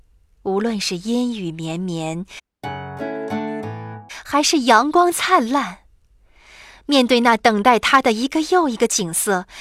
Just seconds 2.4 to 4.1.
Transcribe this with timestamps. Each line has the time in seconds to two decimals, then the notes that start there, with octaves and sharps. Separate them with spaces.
2.63 F#2 C#3 F#5
2.97 D3 A3 C#4 E4
3.30 D3 A3 D4 F#5
3.63 A2 E3 B3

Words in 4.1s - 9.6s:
还是阳光灿烂。面对那等待他的一个又一个景色，